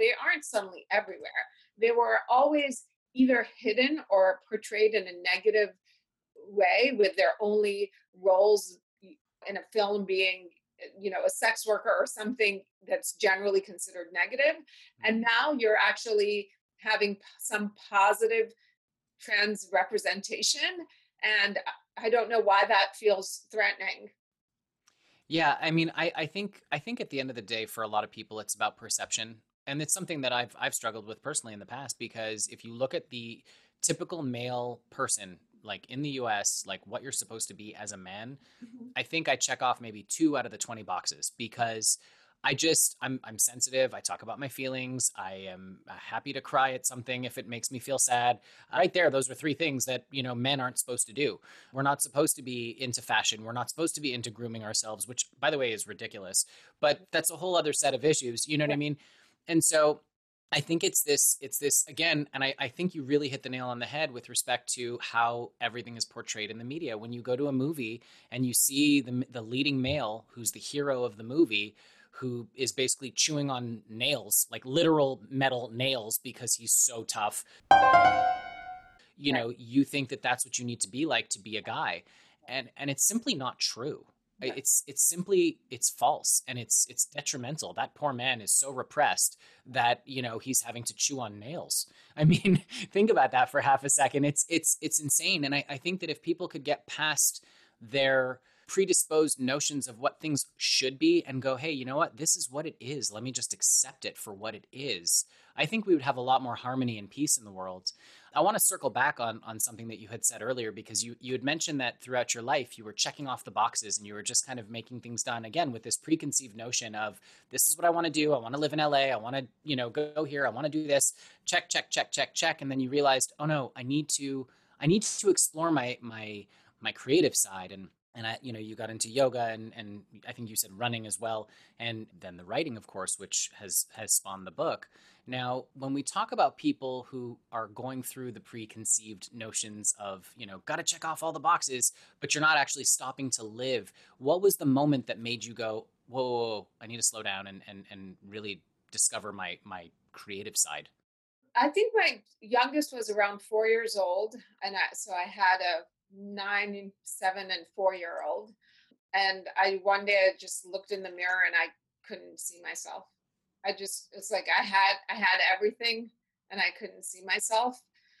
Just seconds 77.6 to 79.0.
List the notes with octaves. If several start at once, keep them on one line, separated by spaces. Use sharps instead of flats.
G5
C5
F5
F#5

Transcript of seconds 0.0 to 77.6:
they aren't suddenly everywhere they were always either hidden or portrayed in a negative way with their only roles in a film being you know a sex worker or something that's generally considered negative and mm-hmm. now you're actually having some positive trans representation. And I don't know why that feels threatening. Yeah, I mean, I, I think I think at the end of the day, for a lot of people, it's about perception, and it's something that I've I've struggled with personally in the past because if you look at the typical male person like in the US, like what you're supposed to be as a man, mm-hmm. I think I check off maybe two out of the 20 boxes because I just I'm I'm sensitive. I talk about my feelings. I am uh, happy to cry at something if it makes me feel sad. Right there, those are three things that you know men aren't supposed to do. We're not supposed to be into fashion. We're not supposed to be into grooming ourselves, which by the way is ridiculous. But that's a whole other set of issues. You know what I mean? And so I think it's this, it's this again, and I, I, think you really hit the nail on the head with respect to how everything is portrayed in the media. When you go to a movie and you see the the leading male, who's the hero of the movie, who is basically chewing on nails, like literal metal nails, because he's so tough.